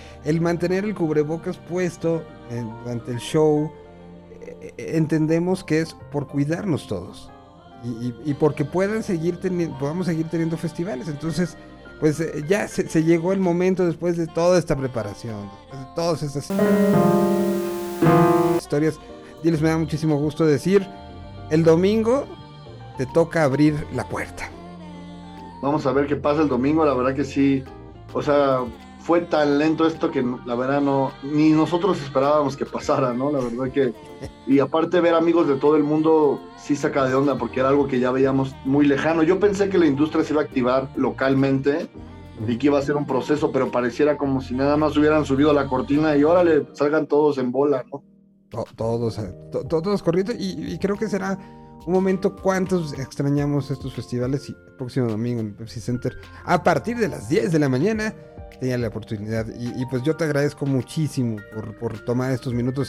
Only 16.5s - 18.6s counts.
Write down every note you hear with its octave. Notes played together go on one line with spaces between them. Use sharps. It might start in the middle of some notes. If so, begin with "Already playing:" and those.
Already playing: G3
G#3
G3
F3
E3
F3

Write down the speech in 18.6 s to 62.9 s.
historias. Diles, me da muchísimo gusto decir, el domingo te toca abrir la puerta. Vamos a ver qué pasa el domingo, la verdad que sí, o sea, fue tan lento esto que la verdad no, ni nosotros esperábamos que pasara, ¿no? La verdad que, y aparte ver amigos de todo el mundo sí saca de onda porque era algo que ya veíamos muy lejano. Yo pensé que la industria se iba a activar localmente y que iba a ser un proceso, pero pareciera como si nada más hubieran subido la cortina y órale, salgan todos en bola, ¿no? To- todos, eh, to- to- todos corriendo y, y creo que será un momento cuántos extrañamos estos festivales y el próximo domingo en el Pepsi Center a partir de las 10 de la mañana tenía la oportunidad y, y pues yo te agradezco muchísimo por, por tomar estos minutos